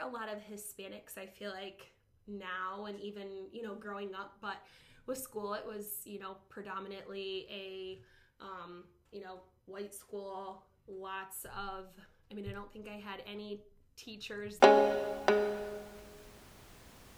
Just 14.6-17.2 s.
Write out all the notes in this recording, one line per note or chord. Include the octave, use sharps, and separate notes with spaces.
G#3 C#4
G#3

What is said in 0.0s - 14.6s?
a lot of Hispanics, I feel like, now and even, you know, growing up, but with school, it was, you know, predominantly a, um, you know, white school, lots of, I mean, I don't think I had any teachers